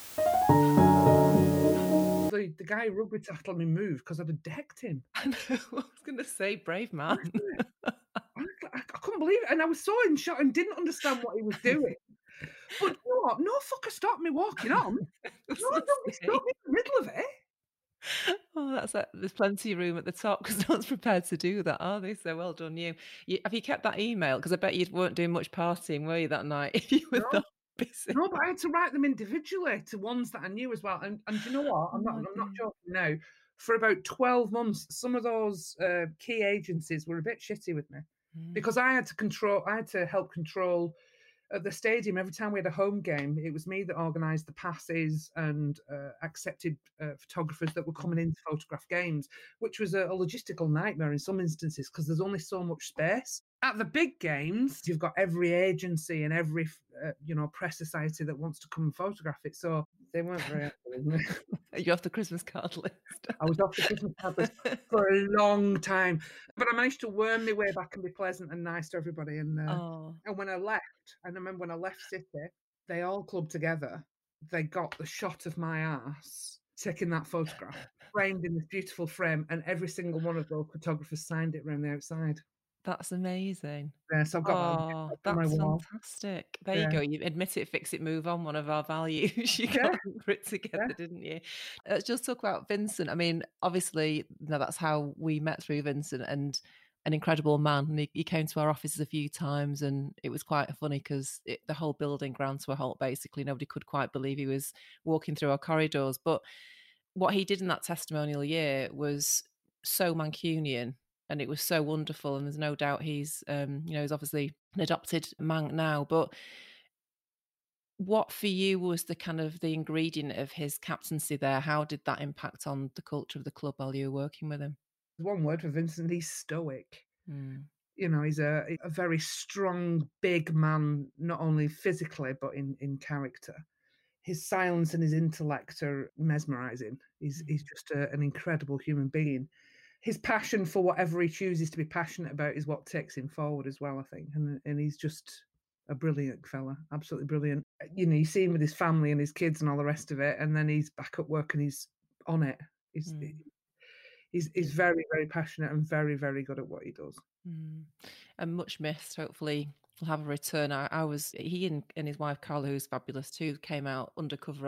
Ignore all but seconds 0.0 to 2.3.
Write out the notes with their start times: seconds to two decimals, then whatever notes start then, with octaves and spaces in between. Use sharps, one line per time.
0.18 D#5
0.26 F5
0.33 F#5
0.41 G#5
0.49 D3 A#5
0.77 F#2 G#5
1.06 D3 D#5
1.35 F#2
1.64 D#4
1.91 D#4